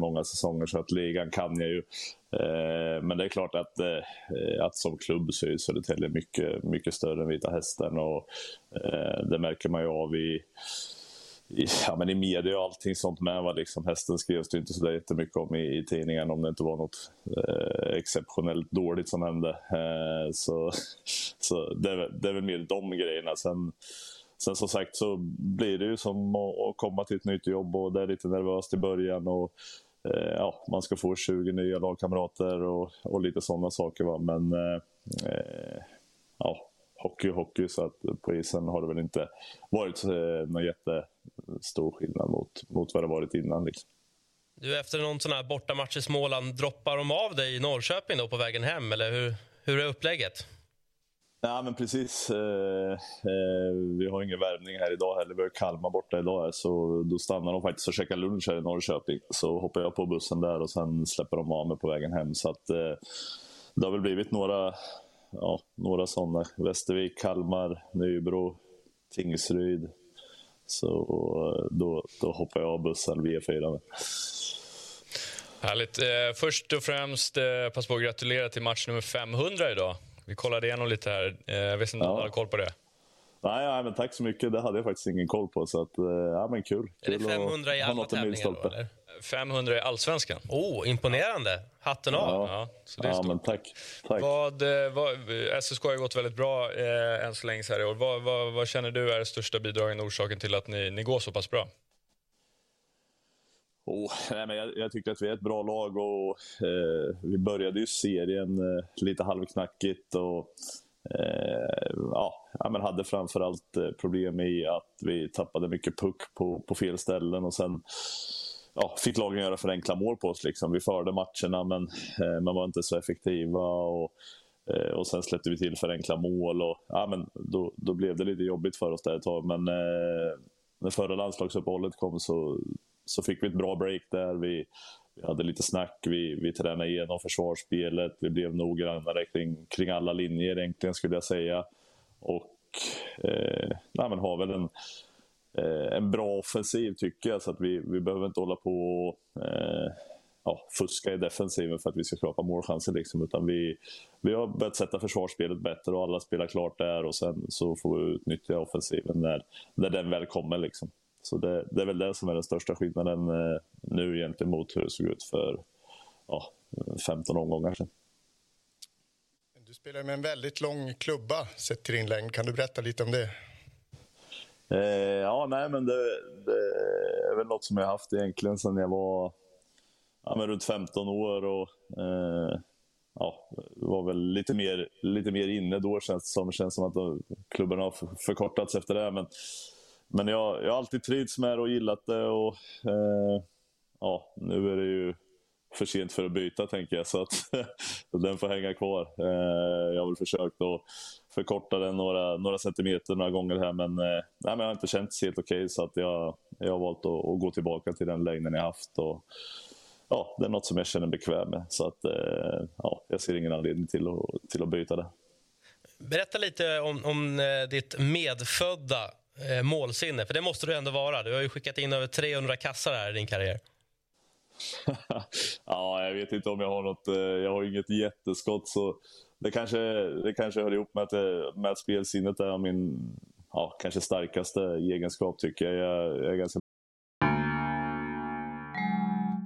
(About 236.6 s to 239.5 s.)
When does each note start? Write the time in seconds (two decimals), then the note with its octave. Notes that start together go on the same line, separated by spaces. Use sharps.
237.22 D2 A#3
238.75 F#3 G#3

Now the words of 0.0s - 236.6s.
många säsonger så att ligan kan jag ju. Eh, men det är klart att, eh, att som klubb så är Södertälje mycket, mycket större än Vita Hästen. Och, eh, det märker man ju av i, i, ja, men i media och allting sånt med. Va? Liksom, hästen skrevs det inte så där jättemycket om i, i tidningen om det inte var något eh, exceptionellt dåligt som hände. Eh, så så det, det är väl mer de grejerna. Sen, Sen som sagt så blir det ju som att komma till ett nytt jobb och det är lite nervöst i början. Och, eh, ja, man ska få 20 nya lagkamrater och, och lite sådana saker. Va? Men eh, eh ja, hockey och hockey, så att på isen har det väl inte varit eh, någon jättestor skillnad mot, mot vad det varit innan. Liksom. Du, efter någon sån här bortamatch i Småland, droppar de av dig i Norrköping då på vägen hem, eller hur, hur är upplägget? Ja, men precis. Eh, eh, vi har ingen värvning här idag heller. Vi har Kalmar borta idag, så då stannar de faktiskt och käkar lunch här i Norrköping. Så hoppar jag på bussen där och sen släpper de av mig på vägen hem. Så att, eh, det har väl blivit några, ja, några sådana. Västervik, Kalmar, Nybro, Tingsryd. Så eh, då, då hoppar jag av bussen via 4 Härligt. Eh, först och främst, eh, pass på att gratulera till match nummer 500 idag. Vi kollade igenom lite här. Eh, jag vet inte om du har koll på det? Nej, nej, men tack så mycket. Det hade jag faktiskt ingen koll på. Så att, eh, ja, men kul. Är det 500 i alla tävlingar då, eller? 500 i allsvenskan. Oh, imponerande. Hatten av. Ja, ja, så det är ja men tack. tack. Vad, eh, vad, SSK har gått väldigt bra eh, än så länge här i år. Vad, vad, vad, känner du är den största bidragande orsaken till att ni, ni går så pass bra? Oh, nej, men jag, jag, tycker att vi är ett bra lag och eh, vi började ju serien eh, lite halvknackigt och eh, ja, men hade framförallt eh, problem i att vi tappade mycket puck på, på fel ställen och sen ja, fick lagen göra för enkla mål på oss. Liksom. Vi förde matcherna men eh, man var inte så effektiva. Och, eh, och sen släppte vi till för enkla mål och ja, men då, då blev det lite jobbigt för oss där ett tag. Men eh, när förra landslagsuppehållet kom så så fick vi ett bra break där. Vi, vi hade lite snack, vi, vi tränade igenom försvarsspelet, vi blev noggrannare kring, kring alla linjer egentligen skulle jag säga. Och eh, nej, men har väl en, Eh, en bra offensiv tycker jag, så att vi, vi behöver inte hålla på och eh, ja, fuska i defensiven för att vi ska skapa målchanser. Liksom, utan vi, vi har börjat sätta försvarsspelet bättre och alla spelar klart där och sen så får vi utnyttja offensiven när, när den väl kommer. Liksom. Så det, det, är väl det som är den största skillnaden eh, nu gentemot hur det såg ut för ja, 15 omgångar sedan. Du spelar med en väldigt lång klubba sett till din längd. Kan du berätta lite om det? Eh, ja, nej, men det, det, är väl något som jag haft egentligen sedan jag var ja, men runt 15 år. och eh, ja, var väl lite mer, lite mer inne då känns det som. känns som att klubben har förkortats efter det. Men men jag, jag har alltid trivts med det och gillat det. Och, eh, ja, nu är det ju för sent för att byta tänker jag, så att den får hänga kvar. Eh, jag har väl försökt att förkorta den några, några centimeter några gånger här, men, eh, nej, men jag har inte känt helt okej okay, så att jag, jag har valt att, att, gå tillbaka till den längden jag haft. Och, ja, det är något som jag känner bekväm med, så att, eh, ja, jag ser ingen anledning till att, till att byta det. Berätta lite om, om ditt medfödda målsinne, för det måste du ändå vara. Du har ju skickat in över 300 kassar här i din karriär. ja, jag vet inte om jag har något. Eh, jag har inget jätteskott så det kanske, det kanske hör ihop med att, eh, med att spelsinnet är min ja, kanske starkaste egenskap tycker jag. Jag är ganska